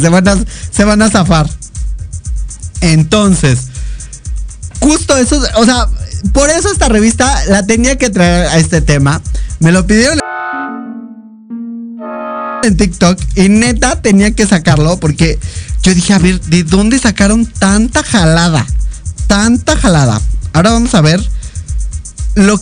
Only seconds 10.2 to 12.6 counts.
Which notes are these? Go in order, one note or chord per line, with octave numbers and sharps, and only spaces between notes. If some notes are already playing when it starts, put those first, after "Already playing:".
Already playing: F4 A4 D#5 F#5
C#4
A#3
A3
A#3
C#4 F4 A4 D#5